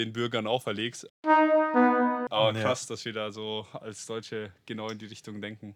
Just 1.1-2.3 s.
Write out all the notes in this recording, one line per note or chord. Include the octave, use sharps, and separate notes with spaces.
D#4
B3